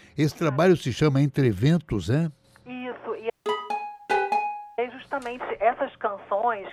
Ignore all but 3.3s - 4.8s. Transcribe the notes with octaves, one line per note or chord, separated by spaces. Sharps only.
G#4 B5
G#5
G4 B4 G#5
G#5